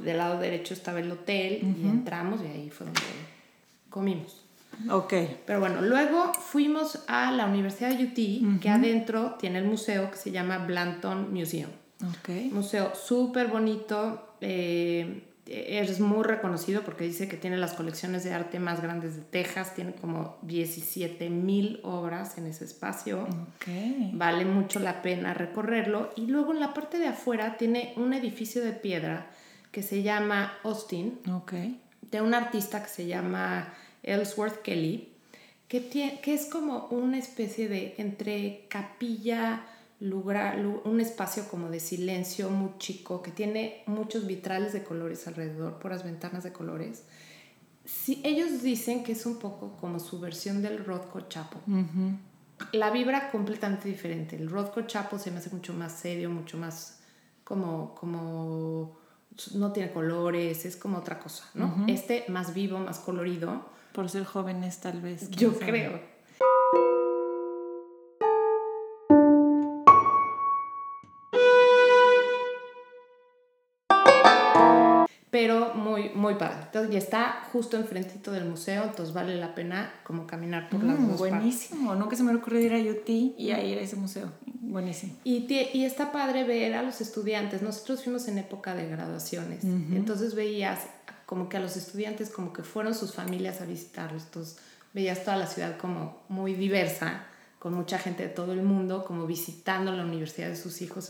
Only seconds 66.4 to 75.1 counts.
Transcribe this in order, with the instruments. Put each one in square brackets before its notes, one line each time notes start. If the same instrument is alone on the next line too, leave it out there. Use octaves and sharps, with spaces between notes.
[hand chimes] C5 B5 D#6
F4 B4
A4 G#5 A5
[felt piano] D4
C#6
[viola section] B4
[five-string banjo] G4
[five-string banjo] C5 C#5 [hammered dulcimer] G#5 D6
[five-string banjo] B3 G4 A4
[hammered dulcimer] E3 A#3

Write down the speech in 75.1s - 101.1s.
Pero muy, muy padre. Entonces, y está justo enfrentito del museo, entonces vale la pena como caminar por las Mm, dos partes. buenísimo. Nunca se me ocurrió ir a UT y a ir a ese museo. Buenísimo. Y, y está padre ver a los estudiantes. Nosotros fuimos en época de graduaciones. Entonces veías como que a los estudiantes como que fueron sus familias a visitarlos. Entonces veías toda la ciudad como muy diversa, con mucha gente de todo el mundo, como visitando la universidad de sus hijos.